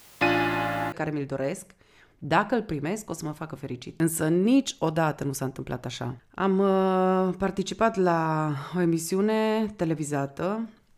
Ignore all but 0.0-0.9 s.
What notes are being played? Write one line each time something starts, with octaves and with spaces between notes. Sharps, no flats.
A1 D4 F4 G#5 A6 D#7